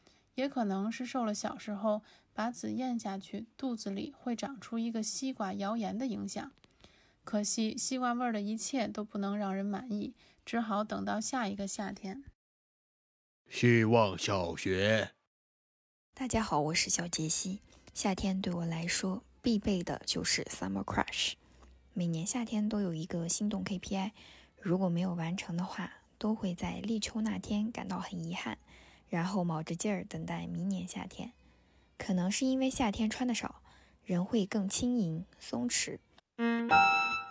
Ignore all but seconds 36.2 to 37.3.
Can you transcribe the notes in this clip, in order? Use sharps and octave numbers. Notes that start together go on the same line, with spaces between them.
A#3
G5 A#5 E6 F6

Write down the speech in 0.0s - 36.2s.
也可能是受了小时候把籽咽下去，肚子里会长出一个西瓜谣言的影响。可惜西瓜味的一切都不能让人满意，只好等到下一个夏天。希望小学，大家好，我是小杰西。夏天对我来说。必备的就是 Summer Crush，每年夏天都有一个心动 KPI，如果没有完成的话，都会在立秋那天感到很遗憾，然后卯着劲儿等待明年夏天。可能是因为夏天穿的少，人会更轻盈松弛，